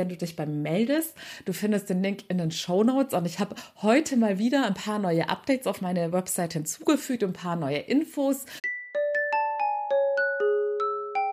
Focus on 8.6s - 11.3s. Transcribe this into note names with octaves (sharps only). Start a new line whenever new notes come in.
B6
D5
A6
A5
G#5
C#5
F#6
G#4
E6
G5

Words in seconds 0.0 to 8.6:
wenn du dich bei mir meldest. Du findest den Link in den Show Notes und ich habe heute mal wieder ein paar neue Updates auf meine Website hinzugefügt, ein paar neue Infos.